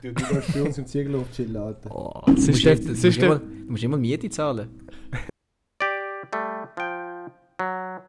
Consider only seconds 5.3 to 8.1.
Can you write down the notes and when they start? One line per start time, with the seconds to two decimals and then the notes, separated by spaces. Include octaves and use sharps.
5.80 G4 D5
6.33 G3 A3
6.77 F3 G5
7.59 F#3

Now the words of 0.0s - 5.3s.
Du, du darfst bei uns im Ziegelhof chillen, Alter. Oh, Du musst, du, musst immer, dürft- du musst immer Miete zahlen.